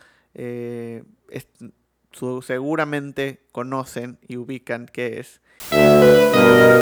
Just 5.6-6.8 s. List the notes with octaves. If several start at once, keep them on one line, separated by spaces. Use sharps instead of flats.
D2 E5
B4
A1 G2 B2 A#4 D#5